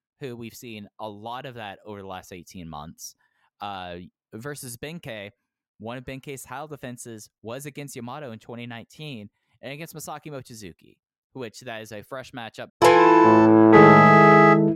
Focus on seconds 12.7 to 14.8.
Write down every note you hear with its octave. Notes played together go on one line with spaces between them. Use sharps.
E3 E4 F4 A4 G#5 C6
A2
D#3 G#3 G#4 A4 E5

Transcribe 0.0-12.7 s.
who we've seen a lot of that over the last 18 months uh, versus Benkei. One of Benkei's title defenses was against Yamato in 2019 and against Masaki Mochizuki, which that is a fresh matchup.